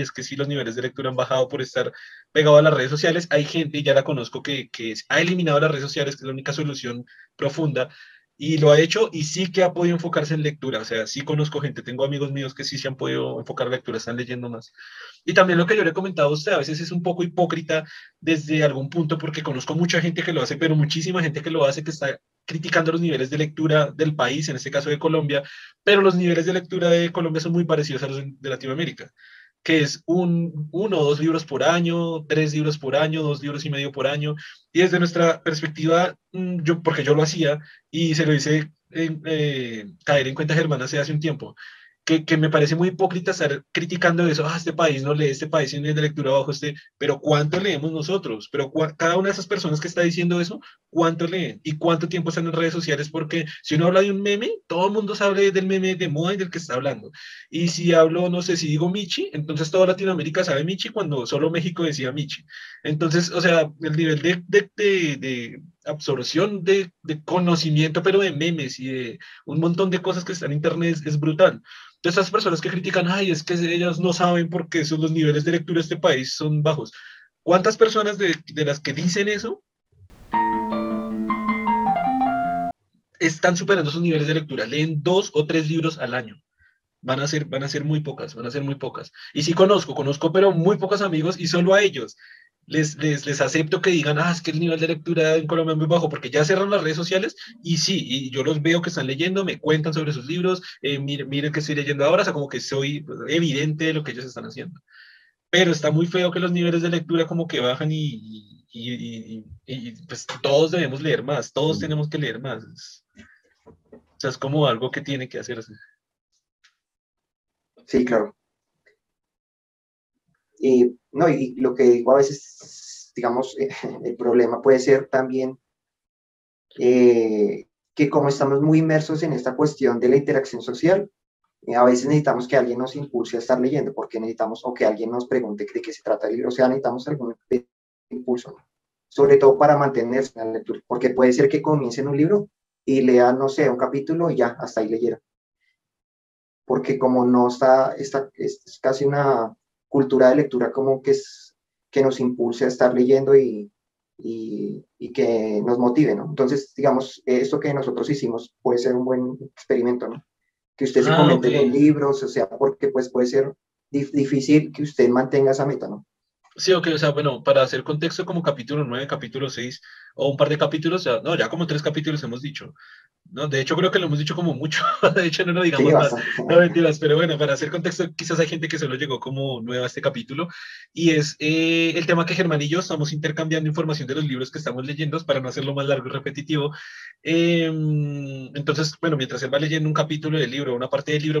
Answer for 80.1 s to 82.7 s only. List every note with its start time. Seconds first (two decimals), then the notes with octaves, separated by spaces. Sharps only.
80.33 A2 A#5
80.53 A3
80.72 A2 D5
80.91 A3
81.11 A2
81.29 A3 C6
81.48 A3 C6
81.67 A3 A#5
81.86 F3 G5
81.96 F5
82.04 C4 G5
82.21 G5
82.26 C3 F5
82.44 F2